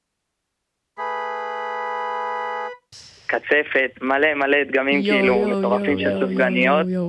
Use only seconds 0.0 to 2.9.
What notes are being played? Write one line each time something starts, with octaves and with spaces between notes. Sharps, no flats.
A3 G#4 B4 B5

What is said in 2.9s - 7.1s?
קצפת, מלא מלא דגמים כאילו מטורפים של סופגניות.